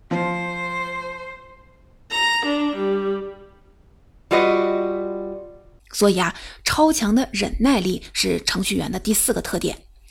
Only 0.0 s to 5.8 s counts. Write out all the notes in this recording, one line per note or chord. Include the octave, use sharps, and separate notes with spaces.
F3 C5
A#5
D4
G3
G3 F4 F#4 B4 D#5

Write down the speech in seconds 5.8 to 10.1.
所以啊，超强的忍耐力是程序员的第四个特点。”